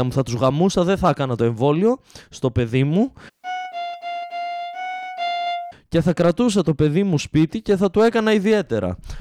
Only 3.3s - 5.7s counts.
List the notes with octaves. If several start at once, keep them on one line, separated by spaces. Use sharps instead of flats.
F#5
F5
F5
F5
F#5
F5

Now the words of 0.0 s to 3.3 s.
μου θα τους γαμούσα, δεν θα έκανα το εμβόλιο στο παιδί μου